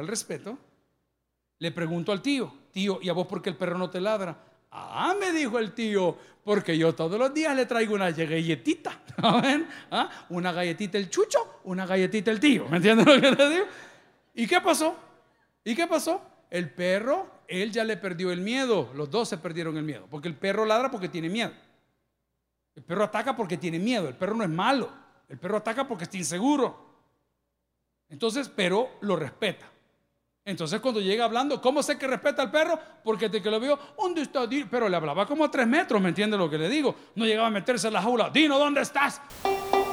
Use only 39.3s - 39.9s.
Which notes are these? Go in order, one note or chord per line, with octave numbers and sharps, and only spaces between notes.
G4
G4